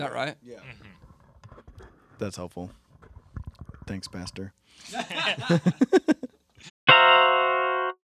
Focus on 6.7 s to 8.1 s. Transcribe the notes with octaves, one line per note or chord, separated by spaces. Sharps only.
F#4 C5 E5 F5 A#5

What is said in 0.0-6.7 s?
that right? yeah. That's helpful. Thanks pastor.